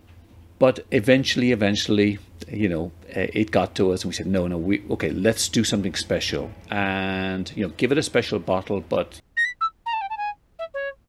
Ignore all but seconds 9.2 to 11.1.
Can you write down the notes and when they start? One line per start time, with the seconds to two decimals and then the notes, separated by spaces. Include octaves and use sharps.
9.37 A#6
9.45 B6
9.61 E6
9.86 A#5
9.93 A5
10.01 G5
10.10 A5
10.17 G#5
10.59 E5
10.74 C#5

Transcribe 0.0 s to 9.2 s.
but eventually, eventually, you know, uh, it got to us, and we said, no, no, we okay, let's do something special, and you know, give it a special bottle, but